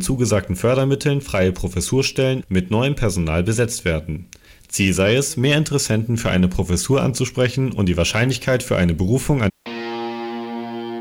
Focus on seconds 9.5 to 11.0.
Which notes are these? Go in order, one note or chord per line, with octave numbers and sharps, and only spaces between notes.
A#2